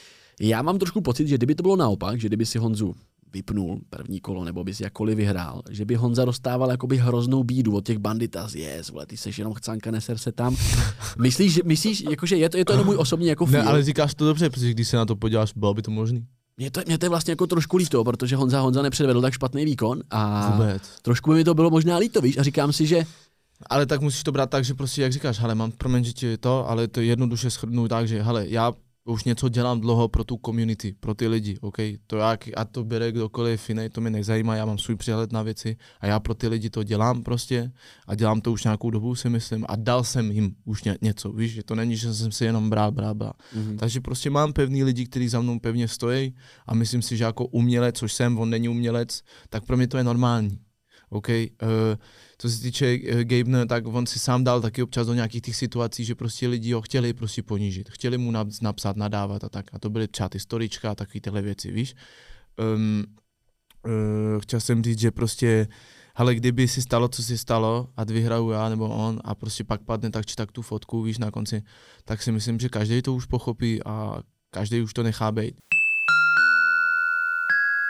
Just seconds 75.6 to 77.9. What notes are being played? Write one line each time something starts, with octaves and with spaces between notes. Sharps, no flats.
E7
F6
F#6
G#6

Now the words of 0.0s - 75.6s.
Já mám trošku pocit, že kdyby to bylo naopak, že kdyby si Honzu vypnul první kolo, nebo by si jakkoliv vyhrál, že by Honza dostával jakoby hroznou bídu od těch banditas, yes, vole, ty seš jenom chcánka, neser se tam. Myslíš, že, myslíš jakože je to, je to jenom můj osobní jako feel? Ne, ale říkáš to dobře, protože když se na to podíváš, bylo by to možný. Mě to, mě to je vlastně jako trošku líto, protože Honza Honza nepředvedl tak špatný výkon a Vůbec. trošku by mi to bylo možná líto, víš, a říkám si, že ale tak musíš to brát tak, že prostě, jak říkáš, hele, mám, promiň, že ti to, ale to jednoduše shrnu tak, že hele, já už něco dělám dlouho pro tu community, pro ty lidi, OK? To jak, a to bere kdokoliv jiný, to mě nezajímá, já mám svůj přehled na věci a já pro ty lidi to dělám prostě a dělám to už nějakou dobu, si myslím, a dal jsem jim už ně, něco, víš, že to není, že jsem si jenom brá, brá, brá. Mm-hmm. Takže prostě mám pevný lidi, kteří za mnou pevně stojí a myslím si, že jako umělec, což jsem, on není umělec, tak pro mě to je normální. OK, uh, co se týče uh, Gabena, tak on si sám dal taky občas do nějakých těch situací, že prostě lidi ho chtěli prostě ponížit, chtěli mu napsat, nadávat a tak. A to byly třeba ty storička a takové tyhle věci, víš. Um, uh, chtěl jsem říct, že prostě, ale kdyby si stalo, co si stalo a vyhraju já nebo on a prostě pak padne tak či tak tu fotku, víš, na konci, tak si myslím, že každý to už pochopí a každý už to nechá být.